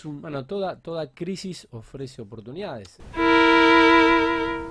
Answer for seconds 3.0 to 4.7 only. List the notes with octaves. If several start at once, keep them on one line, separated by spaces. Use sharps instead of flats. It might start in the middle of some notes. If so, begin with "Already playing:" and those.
E4 A#4